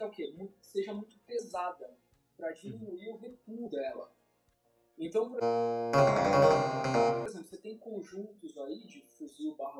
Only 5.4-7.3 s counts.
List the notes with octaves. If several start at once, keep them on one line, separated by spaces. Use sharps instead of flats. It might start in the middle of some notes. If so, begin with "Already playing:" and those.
Already playing: A#2
C#3
C3
G#2
F2
G2
C#3
D#3
C3
C3
A#2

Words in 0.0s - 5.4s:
quer o quê? Muito, seja muito pesada para diminuir o recuo dela. Então, por